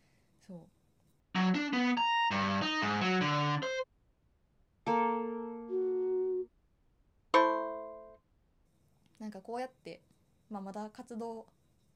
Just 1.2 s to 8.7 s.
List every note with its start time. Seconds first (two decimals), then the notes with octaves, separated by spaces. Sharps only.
1.35 F#3
1.55 D4
1.73 B3
1.98 A#5
2.31 G2
2.62 D#4
2.82 G#2
3.01 F#3
3.21 D3
3.63 C5
4.86 A#3 A4
5.70 F#4
7.34 A3 E4 C5 C#6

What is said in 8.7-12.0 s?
う。なんかこうやって、まあ、まだ活動